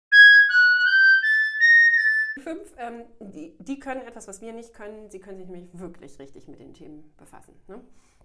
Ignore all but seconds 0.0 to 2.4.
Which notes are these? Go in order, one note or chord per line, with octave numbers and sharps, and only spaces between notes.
G#6
F#6
F#6
G6
A6
A#6
A#6
A6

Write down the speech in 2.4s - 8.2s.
fünf, ähm, die, die können etwas, was wir nicht können. Sie können sich nämlich wirklich richtig mit den Themen befassen. Ne?